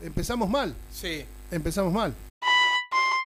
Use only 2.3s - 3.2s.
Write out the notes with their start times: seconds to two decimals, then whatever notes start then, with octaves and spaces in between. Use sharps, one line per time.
2.43 B5
2.92 C6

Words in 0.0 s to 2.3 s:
empezamos mal. Sí. Empezamos mal.